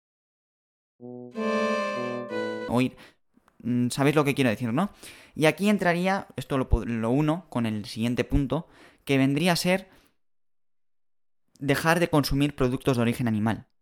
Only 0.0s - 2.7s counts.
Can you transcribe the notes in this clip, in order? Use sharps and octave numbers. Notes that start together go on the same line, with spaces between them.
B2
G#3 A3 C5 D5
B2
A2 B4